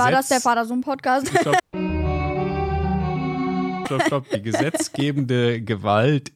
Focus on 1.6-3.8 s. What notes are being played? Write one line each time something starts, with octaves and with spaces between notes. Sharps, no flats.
F#3 D#4
D#2
D3 F#4
D3
F#3 G4
D#2
D#2
F#3
D#3 F#4
C4
C4
F#3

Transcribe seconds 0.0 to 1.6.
war das Gesetz- der Vater-Sohn-Podcast. stopp,